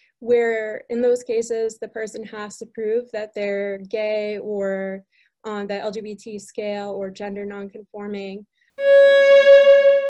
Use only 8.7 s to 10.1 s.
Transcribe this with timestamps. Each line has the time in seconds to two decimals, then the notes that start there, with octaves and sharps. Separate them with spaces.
8.82 C#5